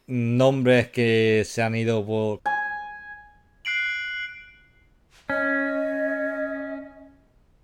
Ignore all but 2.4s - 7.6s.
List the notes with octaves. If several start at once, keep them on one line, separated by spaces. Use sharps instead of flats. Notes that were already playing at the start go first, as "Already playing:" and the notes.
G#5
F#6 C7 D7 F#7
C#4 D#5